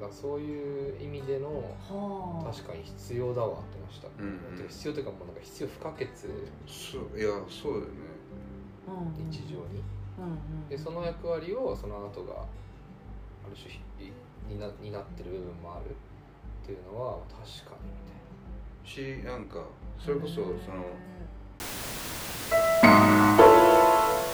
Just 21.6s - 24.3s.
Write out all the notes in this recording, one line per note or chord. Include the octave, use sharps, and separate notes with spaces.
E5
B1 G#2 D#4 C#7
E4 F4 A4 B4 C#5